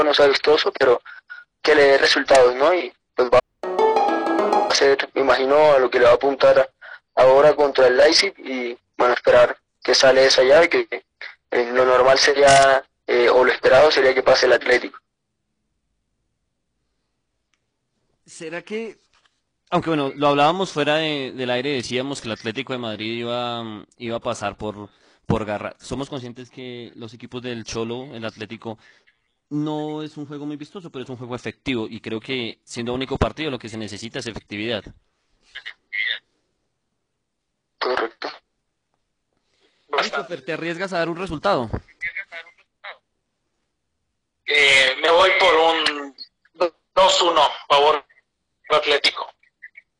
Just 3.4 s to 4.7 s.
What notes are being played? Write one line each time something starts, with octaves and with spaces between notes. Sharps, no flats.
F#3
A4
G#5
E4
E4
G#3
G#5